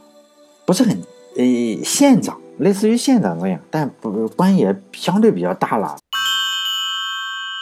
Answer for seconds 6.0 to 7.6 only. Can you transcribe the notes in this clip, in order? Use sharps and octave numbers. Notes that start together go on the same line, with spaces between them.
C#6 E6 G6 F#7
G7
F#7
G7
F#7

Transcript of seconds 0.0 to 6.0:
不是很，呃，县长类似于县长这样，但不官也相对比较大了。